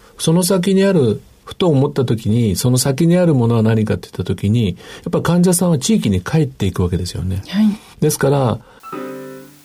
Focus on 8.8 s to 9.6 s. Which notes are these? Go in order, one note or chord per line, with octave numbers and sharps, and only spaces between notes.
E6
D3 G3 C4 D#6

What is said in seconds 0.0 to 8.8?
その先にあるふと思った時に、その先にあるものは何かって言った時に、やっぱ患者さんは地域に帰っていくわけですよね。はい、ですから、